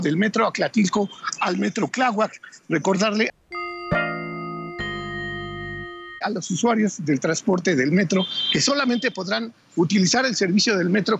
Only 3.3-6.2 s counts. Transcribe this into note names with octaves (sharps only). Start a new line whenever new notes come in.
F4 D#6 C7
E3 A3 C#4 D5 D#5 F5
G1 G#3 A#6 G7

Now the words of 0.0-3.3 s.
del Metro Aclatilco al Metro Tláhuac. Recordarle